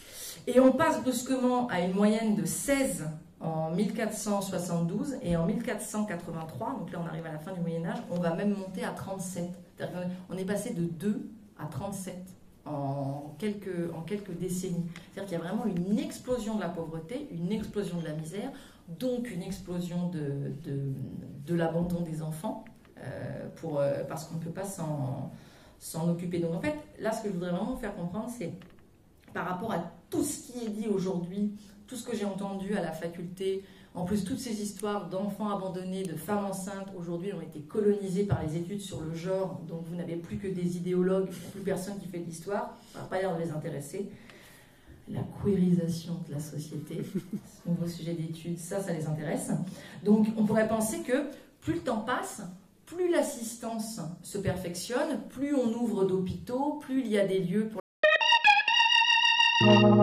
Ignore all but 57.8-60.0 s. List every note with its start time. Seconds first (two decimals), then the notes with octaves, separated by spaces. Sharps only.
58.03 D#5
58.21 A#5
58.44 G#5
58.68 A#5
59.61 A#2 G#3